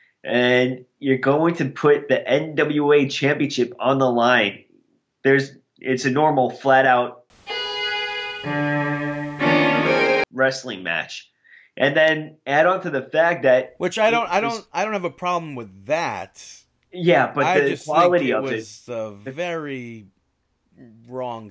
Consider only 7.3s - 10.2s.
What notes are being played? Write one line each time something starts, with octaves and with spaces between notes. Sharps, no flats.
G#4 B4
D3
D#3 A#3 B3 C#4 D4 F4
G#4 A#4 C5 G5 G#5